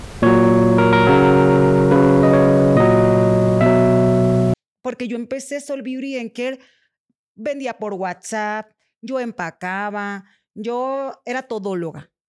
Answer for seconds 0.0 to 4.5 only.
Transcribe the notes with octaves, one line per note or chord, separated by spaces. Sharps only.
A#2 F#3 C#5
A#4
A#4
C#3 F#3
C#3 F#3 B4
D#5
C#5
A#2 F#3 D#5
B2 F#3 E5